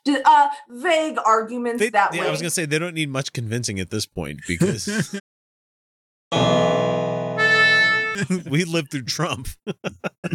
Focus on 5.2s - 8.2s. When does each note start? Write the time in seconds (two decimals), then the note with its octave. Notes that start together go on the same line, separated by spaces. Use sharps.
6.32 B1 E3
7.38 A4